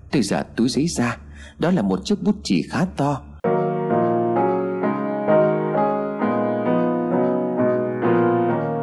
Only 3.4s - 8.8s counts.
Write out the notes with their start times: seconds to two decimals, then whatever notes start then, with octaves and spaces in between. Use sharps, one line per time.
3.44 D#3 F#3 A#3
3.90 A#2 F3 A#3 D#4
4.36 F#3 C#4 G#4
4.82 C#3 G#3 D#4
5.28 D#3 G#3 D#4 F#4 A#4
5.74 G#3 C#4 G#4
6.19 A#2 G#3 B3 D#4
6.65 F3 B3 D#4
7.10 C#3 F#3 B3 D#4
7.57 B2 G#3 D#4
8.02 A#2 F3 B3 F4 A#4
8.48 D#3 A#3 C#4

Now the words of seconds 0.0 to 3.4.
Tôi giả túi giấy ra. Đó là một chiếc bút chì khá to